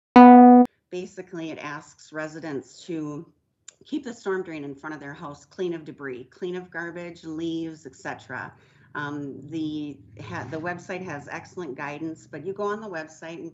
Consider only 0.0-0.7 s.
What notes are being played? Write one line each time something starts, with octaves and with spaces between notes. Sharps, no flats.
B3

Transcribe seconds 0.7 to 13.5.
Basically, it asks residents to keep the storm drain in front of their house clean of debris, clean of garbage, leaves, etc. Um, the ha, the website has excellent guidance, but you go on the website and